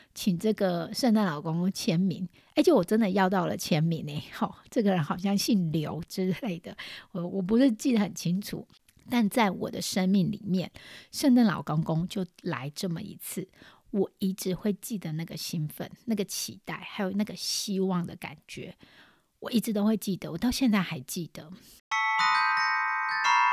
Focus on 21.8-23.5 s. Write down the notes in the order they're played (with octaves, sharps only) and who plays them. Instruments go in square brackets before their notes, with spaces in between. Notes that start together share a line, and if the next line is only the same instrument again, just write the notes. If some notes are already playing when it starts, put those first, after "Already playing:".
[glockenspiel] A5 C#6 E6 B6 C#7
B5 C6 D#6 F#6 A#6 D#7
G6
A#6 C#7
G6 A6
A#5 B5 C#6 F6 C7 E7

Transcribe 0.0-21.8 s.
请这个圣诞老公公签名。哎，就我真的要到了签名呢，哈，这个人好像姓刘之类的，我我不是记得很清楚。但在我的生命里面，圣诞老公公就来这么一次，我一直会记得那个兴奋、那个期待，还有那个希望的感觉。我一直都会记得，我到现在还记得，